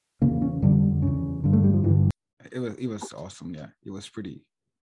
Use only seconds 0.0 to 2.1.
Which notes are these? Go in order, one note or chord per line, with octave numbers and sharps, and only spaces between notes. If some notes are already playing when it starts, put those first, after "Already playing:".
E2 C#3 A#3
C#4
F2 D3 G3
E2 C#3
G2 D3
A3
G3
F3
G2 D3 E3